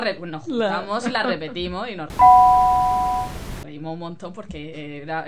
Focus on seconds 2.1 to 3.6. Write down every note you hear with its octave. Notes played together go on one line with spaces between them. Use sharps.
F#5 B5